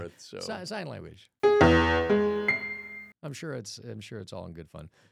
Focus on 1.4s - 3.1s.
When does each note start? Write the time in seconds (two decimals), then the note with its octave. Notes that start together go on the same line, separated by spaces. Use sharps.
1.43 G#4
1.61 E2
2.10 G#3
2.48 C7